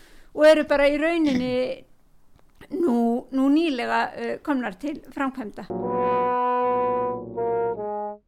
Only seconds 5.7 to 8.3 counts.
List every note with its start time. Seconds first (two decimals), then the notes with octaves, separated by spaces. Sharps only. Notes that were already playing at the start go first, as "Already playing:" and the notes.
Already playing: A#1 A#2 F#3 A#3
5.82 B3 B4
6.60 B1 A#2 F#3
7.37 A#3 A#4
7.76 G#3 G#4